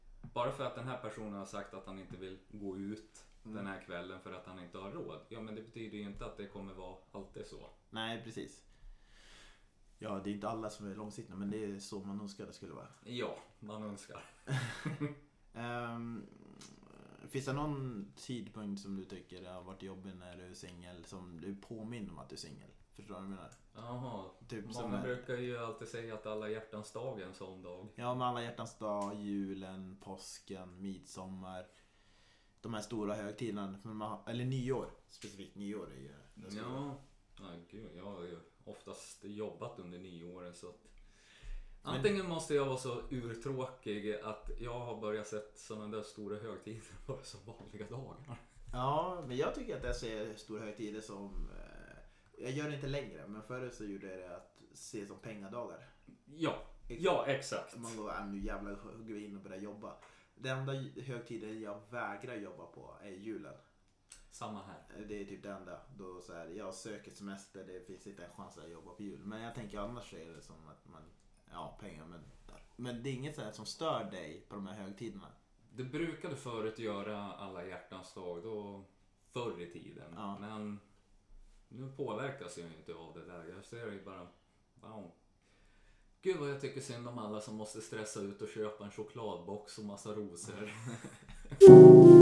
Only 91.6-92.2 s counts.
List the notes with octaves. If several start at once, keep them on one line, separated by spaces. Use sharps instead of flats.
G4
C3 D#3 F#3 F#4
F4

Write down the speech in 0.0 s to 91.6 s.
bara för att den här personen har sagt att han inte vill gå ut den här kvällen för att han inte har råd. Ja, men det betyder ju inte att det kommer vara alltid så. nej precis. Ja, det är inte alla som är långsiktiga men det är så man önskar det skulle vara. Ja, man önskar. Ehm, finns det någon tidpunkt som du tycker har varit jobbig när du är singel som du påminner om att du är singel? Förstår du vad jag menar? Jaha, Typ som många är- brukar ju alltid säga att alla hjärtans dag är en sån dag. Ja, med alla hjärtans dag, julen, påsken, midsommar. De här stora högtiderna, man, eller nyår. Specifikt nyår är ju. Ja, ja gud, jag har ju oftast jobbat under nio åren så att Men- Antingen måste jag vara så urtråkig att jag har börjat sett sådana där stora högtider bara som vanliga dagar. Ja, men jag tycker att jag ser stora högtider som... Eh, jag gör det inte längre, men förut så gjorde jag det att se som pengadagar. Ja, ja exakt. Man går, äh, nu jävlar hugger vi in och börjar jobba. Den enda högtiden jag vägrar jobba på är julen. Samma här. Det är typ det enda. Då så här, jag söker semester, det finns inte en chans att jobba på jul. Men jag tänker annars är det som att man, ja pengar men, men det är inget så här som stör dig på de här högtiderna. Det brukade förut göra alla hjärtans dag då förr i tiden. Ja. Men nu påverkas jag inte av det där. Jag ser ju bara, wow. Gud vad jag tycker synd om alla som måste stressa ut och köpa en chokladbox och massa rosor.